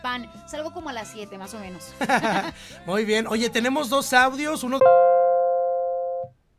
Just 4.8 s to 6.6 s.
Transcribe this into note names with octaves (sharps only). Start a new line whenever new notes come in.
C5 F5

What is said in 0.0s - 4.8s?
pan? Salgo como a las 7 más o menos. Muy bien, oye, tenemos dos audios, uno